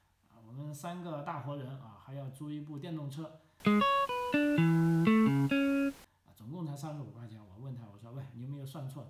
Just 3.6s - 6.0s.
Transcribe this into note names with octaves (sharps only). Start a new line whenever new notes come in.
G#3
C#5
B4
D4
E3
A3
C#3
C#4